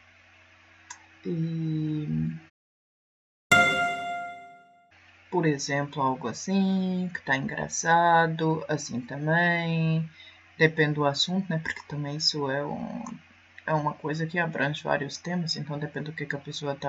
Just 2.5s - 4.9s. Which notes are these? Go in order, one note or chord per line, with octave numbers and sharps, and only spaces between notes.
F5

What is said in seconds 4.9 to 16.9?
por exemplo, algo assim, que tá engraçado, assim também. Depende do assunto, né? Porque também isso é um é uma coisa que abrange vários temas, então depende do que, que a pessoa está